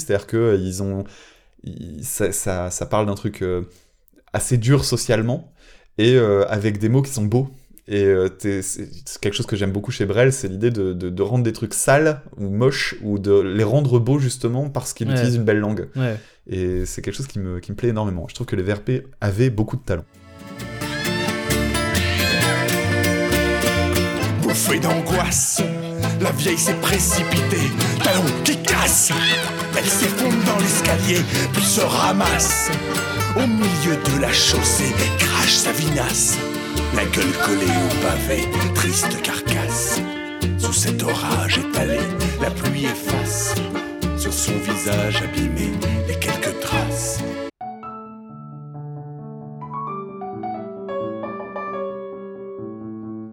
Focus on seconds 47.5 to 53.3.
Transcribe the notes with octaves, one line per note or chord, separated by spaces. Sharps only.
A3 F#5
A3 E6
A3
D3
D3
D3
D3
A3
D3
A3 B5
C#6
G3 D6
G3
F#5
A2
F#5
G3 E5
G3
C#5
A2
G3 D5
G3 D5
D5
G3
C#5
G3
G3
G3
A2
A2
A2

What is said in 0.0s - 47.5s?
C'est-à-dire que ils ont. ils- ça, ça, ça parle d'un truc euh, assez dur socialement, et euh, avec des mots qui sont beaux. Et euh, t'es- c'est c'est quelque chose que j'aime beaucoup chez Brel, c'est l'idée de, de- de rendre des trucs sales ou moches, ou de les rendre beaux justement parce qu'il Ouais. utilise une belle langue. Ouais. Et c'est quelque chose qui me, qui me plaît énormément. Je trouve que les VRP avaient beaucoup de talent. Bouffée d'angoisse, la vieille s'est précipitée, talon qui casse. Elle s'effondre dans l'escalier, puis se ramasse. Au milieu de la chaussée, crache sa vinasse. La gueule collée au pavé, triste carcasse. Sous cet orage étalé, la pluie efface. Sur son visage abîmé, les quelques traces